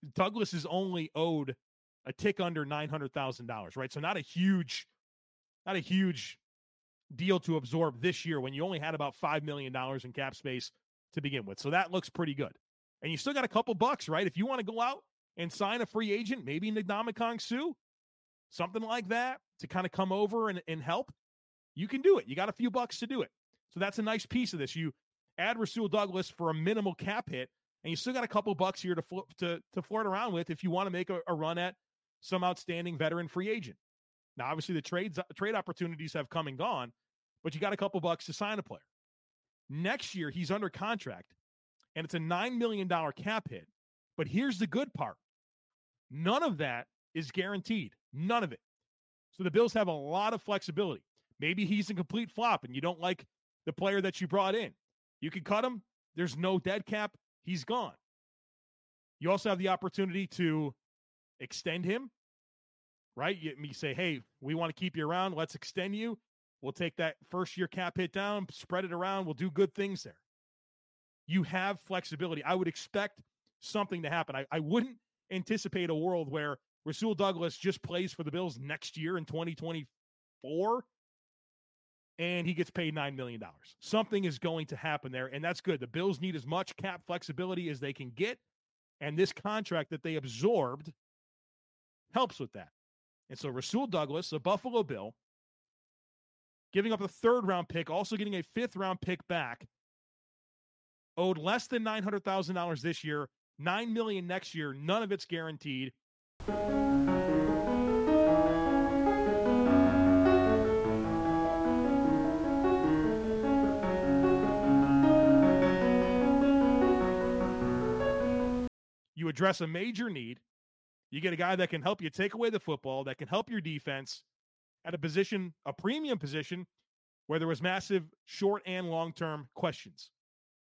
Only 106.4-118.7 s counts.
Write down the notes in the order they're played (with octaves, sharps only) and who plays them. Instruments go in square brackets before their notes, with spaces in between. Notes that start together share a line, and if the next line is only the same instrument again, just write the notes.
[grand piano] G#3
C#4
C#3
F#3
D#3
G#3
B3
A4
D#4
E3
E3
C#4
C#4
G#4
G#3
B3
F#2
F#2
F#2
F#4
A3
A4
A2
E3
E3
E4
B3
C#4
D#3
E4
C#4
F#4
D#3
A3
A3
C#4
G#3
F#3
C#3
F#4
G#3
C#3
C#3
D#4
C#3
F#3
F#3
B3
B3
C#4
C#4
B3
F#4
F#3
B3
F#3
B2
A4
C#5
B3
B3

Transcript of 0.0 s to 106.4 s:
Douglas is only owed a tick under nine hundred thousand dollars, right? So not a huge, not a huge deal to absorb this year when you only had about five million dollars in cap space to begin with. So that looks pretty good. And you still got a couple bucks, right? If you want to go out and sign a free agent, maybe Ndamukong Suh, something like that, to kind of come over and, and help, you can do it. You got a few bucks to do it. So that's a nice piece of this. You add Rasul Douglas for a minimal cap hit, and you still got a couple bucks here to fl- to to flirt around with if you want to make a, a run at some outstanding veteran free agent. Now, obviously, the trades uh, trade opportunities have come and gone, but you got a couple bucks to sign a player. Next year, he's under contract, and it's a nine million dollar cap hit. But here's the good part: none of that is guaranteed. None of it. So the Bills have a lot of flexibility. Maybe he's a complete flop, and you don't like the player that you brought in. You can cut him. There's no dead cap. He's gone. You also have the opportunity to extend him, right? You, you say, hey, we want to keep you around. Let's extend you. We'll take that first year cap hit down, spread it around. We'll do good things there. You have flexibility. I would expect something to happen. I, I wouldn't anticipate a world where Rasul Douglas just plays for the Bills next year in 2024 and he gets paid $9 million. Something is going to happen there, and that's good. The Bills need as much cap flexibility as they can get, and this contract that they absorbed helps with that. And so Rasul Douglas, a Buffalo Bill, giving up a third round pick, also getting a fifth round pick back, owed less than $900,000 this year, 9 million next year, none of it's guaranteed.